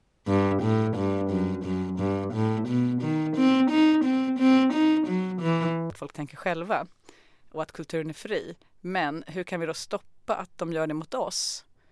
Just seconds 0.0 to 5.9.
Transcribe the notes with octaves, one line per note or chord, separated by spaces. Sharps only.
G2
A2
G2
F#2
F#2
G2
A2
B2
D#3
C4
D#4
C4
C4
D#4
F#3
E3